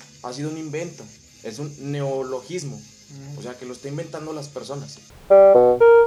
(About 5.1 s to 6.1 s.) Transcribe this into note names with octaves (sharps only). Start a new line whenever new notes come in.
G3
B2
A#4